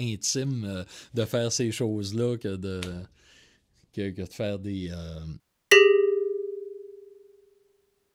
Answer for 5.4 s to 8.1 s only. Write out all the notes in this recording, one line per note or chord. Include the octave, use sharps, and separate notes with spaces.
G4 G#4 A#6 B6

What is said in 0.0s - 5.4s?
intime euh, de faire ces choses-là que de, que, de faire des, euh,